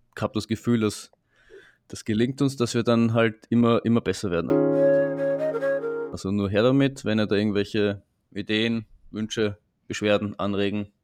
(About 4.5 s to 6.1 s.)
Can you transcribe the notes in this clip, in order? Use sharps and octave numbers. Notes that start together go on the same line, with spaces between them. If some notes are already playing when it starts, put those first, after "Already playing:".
Already playing: D#3 C#4 F4 G#4
C#5
C#5
D#5
A#4
C#5
A#4